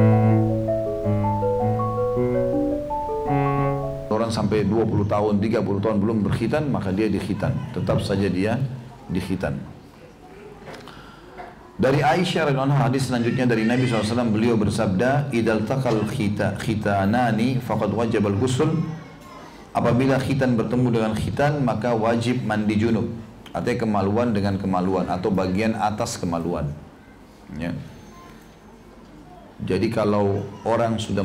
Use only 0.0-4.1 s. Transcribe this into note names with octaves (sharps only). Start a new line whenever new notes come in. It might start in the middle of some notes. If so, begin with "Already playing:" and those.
Already playing: A2 B4
F#5
E4
C#5
E5
G#4
G#2 D5
A5
B4
A2 F#5
C#6
B4
B2 F#4
C#5
D4
D5
A5
A4
C#3 F#5
C#6
C#5
E5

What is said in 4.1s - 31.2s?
orang sampai 20 tahun, 30 tahun belum berkhitan, maka dia dikhitan. Tetap saja dia di khitan. Dari Aisyah radhiyallahu hadis selanjutnya dari Nabi SAW beliau bersabda, "Idal takal khita khitanani faqad wajib al ghusl." Apabila khitan bertemu dengan khitan maka wajib mandi junub. Artinya kemaluan dengan kemaluan atau bagian atas kemaluan. Ya. Jadi kalau orang sudah